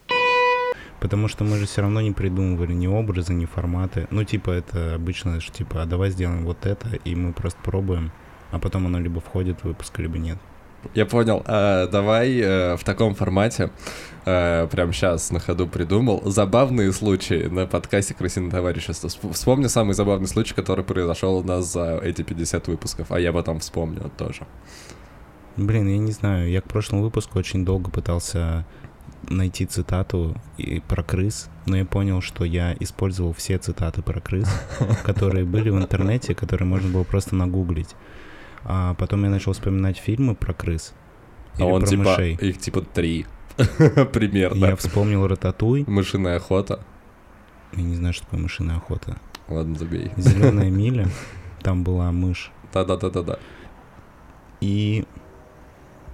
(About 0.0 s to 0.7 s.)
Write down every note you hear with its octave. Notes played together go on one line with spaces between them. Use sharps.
B4